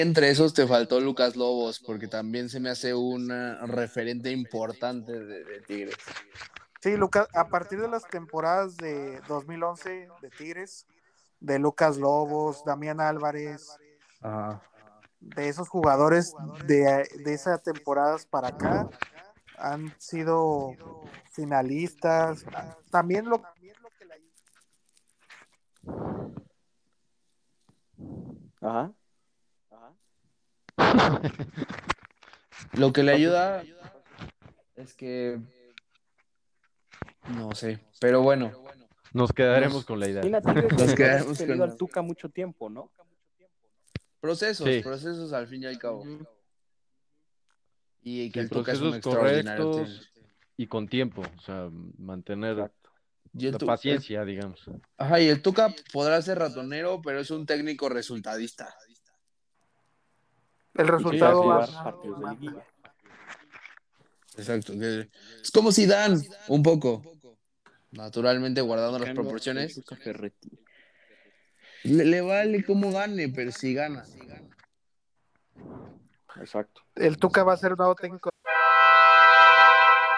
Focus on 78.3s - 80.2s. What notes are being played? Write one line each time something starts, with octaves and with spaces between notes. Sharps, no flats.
B4 C5 E5 G5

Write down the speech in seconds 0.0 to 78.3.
entre esos te faltó Lucas Lobos, porque también se me hace un referente importante de, de Tigres. Sí, Lucas, a partir de las temporadas de 2011 de Tigres, de Lucas Lobos, Damián Álvarez, de esos jugadores de, de esas temporadas para acá han sido finalistas. También lo, que la... Ajá. Lo que le ayuda es que no sé, pero bueno, nos quedaremos con la idea. Nos quedaremos con al Tuca mucho tiempo, ¿no? Procesos, procesos al fin y al cabo. Y que el Tuca es un correctos y con tiempo, o sea, mantener la paciencia, digamos. Ajá, y el Tuca podrá ser ratonero, pero es un técnico resultadista. El resultado va Exacto. Es como si dan un poco naturalmente guardando las proporciones. Le, vale cómo gane, pero si gana. Exacto. El Tuca va a ser nuevo técnico